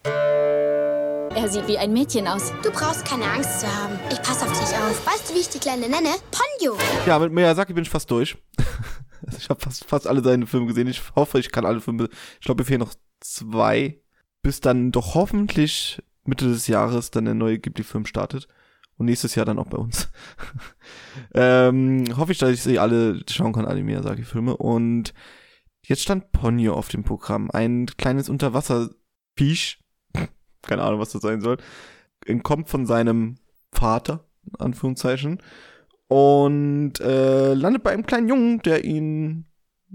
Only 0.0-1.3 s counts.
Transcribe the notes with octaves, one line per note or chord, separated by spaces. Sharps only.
D3 A3 D4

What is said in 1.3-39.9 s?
Er sieht wie ein Mädchen aus. Du brauchst keine Angst zu haben. Ich pass auf dich auf. Weißt du, wie ich die Kleine nenne? Ponyo. Ja, mit Miyazaki bin ich fast durch. Ich habe fast, fast alle seine Filme gesehen. Ich hoffe, ich kann alle Filme. Ich glaube, mir fehlen noch zwei, bis dann doch hoffentlich Mitte des Jahres dann der neue Ghibli-Film startet. Und nächstes Jahr dann auch bei uns. ähm, hoffe ich, dass ich sie alle schauen kann, alle Miyazaki-Filme. Und jetzt stand Ponyo auf dem Programm. Ein kleines Unterwasserviech. Keine Ahnung, was das sein soll. Entkommt von seinem Vater, in Anführungszeichen und äh, landet bei einem kleinen Jungen, der ihn